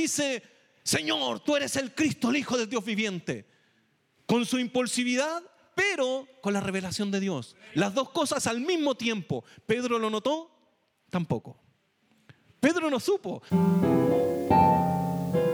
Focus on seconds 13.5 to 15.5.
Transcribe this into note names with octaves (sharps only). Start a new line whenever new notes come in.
F3 G3
C3 E3 E4 G#4
C#4 F4
F2 C#3 A#4 D#5 G5 A5
E3 F4 C5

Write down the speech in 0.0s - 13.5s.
dice, Señor, tú eres el Cristo, el Hijo del Dios viviente. Con su impulsividad, pero con la revelación de Dios. Las dos cosas al mismo tiempo. ¿Pedro lo notó? Tampoco. Pedro no supo.